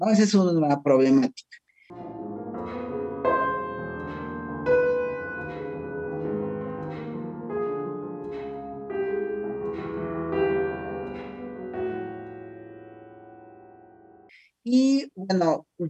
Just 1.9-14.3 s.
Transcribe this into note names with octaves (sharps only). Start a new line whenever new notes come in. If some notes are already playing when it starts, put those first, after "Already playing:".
Already playing: A#1 F3
A1
G#2
A#3
F2
B3
C#3
C#3
E1 C5
C#3
E1
E1
D3
A#3
A#3
D2
F#1 B4
F#1
F#1
F2
D#2
C#3
E1
C#3
D#3
G#2
C4
C4
D#2
A#3
F3
A#3
F3 G#4
D3
F3
F3
C#3
C#2
C#2
C#2
C2 G4
G#3
G#3
C2
E2
E2
E3
E2
G1 G4
G1
C3
G1
B3
B3
B3
F#3
A2 F#4
F3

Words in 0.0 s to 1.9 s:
¿no? Esa es una problemática.